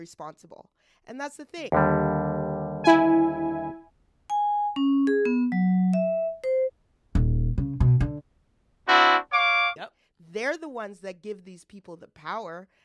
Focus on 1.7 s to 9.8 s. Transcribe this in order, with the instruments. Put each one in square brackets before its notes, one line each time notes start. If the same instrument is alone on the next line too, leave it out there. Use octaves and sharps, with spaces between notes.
[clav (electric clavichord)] D#2 D3 G3
[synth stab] E4 G#5
[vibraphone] G#5
C#4
G#4
B3
F#3
E5
C5
[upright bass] D#1
C#3
B2
D3
[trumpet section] C4 D4 E4 F#4
C#5 F5 D6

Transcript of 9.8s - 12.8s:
Yep. They're the ones that give these people the power